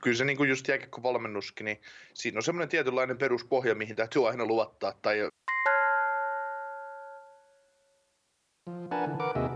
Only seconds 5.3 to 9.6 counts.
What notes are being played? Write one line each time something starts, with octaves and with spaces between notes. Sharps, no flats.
C6 A#6 C7
C#5 A5 F6 F#6 G#6
F3
D4 A#4 B4 F#5 G#5 A5
D3 E3
A#4 B4 F#5 D6
D#2 C3 F#4 G#4 D#5 E5